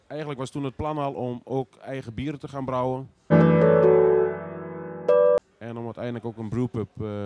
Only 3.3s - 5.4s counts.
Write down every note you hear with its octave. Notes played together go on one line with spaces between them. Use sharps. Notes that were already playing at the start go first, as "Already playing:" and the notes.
Already playing: F#2 E3 A3 D4
B4 D5
A4 C#5
F#4 A4
B4 D5